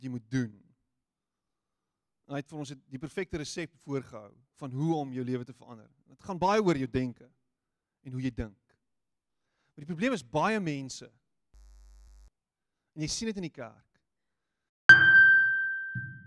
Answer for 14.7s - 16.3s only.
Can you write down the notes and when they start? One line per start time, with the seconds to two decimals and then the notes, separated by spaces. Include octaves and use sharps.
14.89 G6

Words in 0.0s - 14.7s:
jy moet doen. En hy het vir ons die perfekte resep voorgehou van hoe om jou lewe te verander. Dit gaan baie oor jou denke en hoe jy dink. Maar die probleem is baie mense en jy sien dit in die kerk